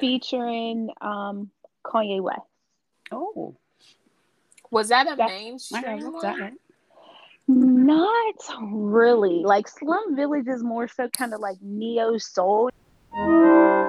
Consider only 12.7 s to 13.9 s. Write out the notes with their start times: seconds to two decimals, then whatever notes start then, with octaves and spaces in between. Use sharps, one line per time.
13.14 E2 G#3 A#5
13.26 E4 D#5
13.40 G3 D4 C5